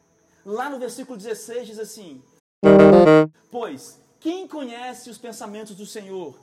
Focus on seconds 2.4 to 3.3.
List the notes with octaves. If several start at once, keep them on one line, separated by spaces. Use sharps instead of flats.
D#3 G3
D#3
F3
D#3